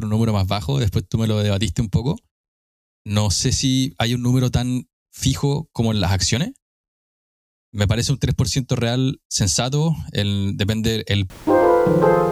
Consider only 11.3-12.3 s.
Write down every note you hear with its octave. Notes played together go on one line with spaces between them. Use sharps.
D#4 F4 G4 C5
F4 A4 B4
D#3 F3 F#3
F4 G#4 A4 C5